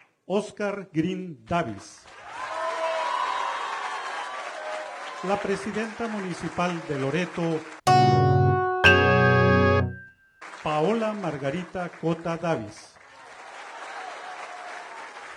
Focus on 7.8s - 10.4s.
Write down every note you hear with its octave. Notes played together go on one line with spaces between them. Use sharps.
G2 A#2 C#3 F#4
F#2 B2 F#3 G#4 C#5 G6 E7 F7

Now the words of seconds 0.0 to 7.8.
Oscar Green Davis. La presidenta municipal de Loreto,